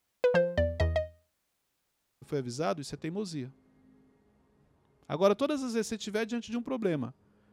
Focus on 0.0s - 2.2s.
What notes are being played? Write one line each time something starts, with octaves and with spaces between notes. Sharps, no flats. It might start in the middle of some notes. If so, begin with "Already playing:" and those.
B4
F3 C5
E2 D5
E2 D#5
D#5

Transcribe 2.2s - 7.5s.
foi avisado, isso é teimosia. Agora, todas as vezes que você estiver diante de um problema,